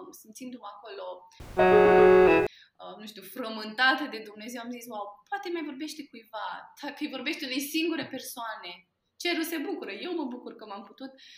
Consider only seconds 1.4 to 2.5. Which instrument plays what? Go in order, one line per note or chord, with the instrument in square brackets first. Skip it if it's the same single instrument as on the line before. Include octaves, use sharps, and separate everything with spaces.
[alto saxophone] F#3 [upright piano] D#5
[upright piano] G#4
F#4
G#4
[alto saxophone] E3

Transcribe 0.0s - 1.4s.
simțindu-mă acolo,